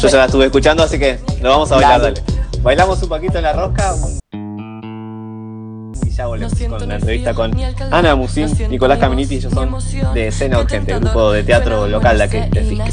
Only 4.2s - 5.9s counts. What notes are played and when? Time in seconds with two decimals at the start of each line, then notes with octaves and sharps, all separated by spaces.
4.34 G#2
4.59 A2
4.83 A2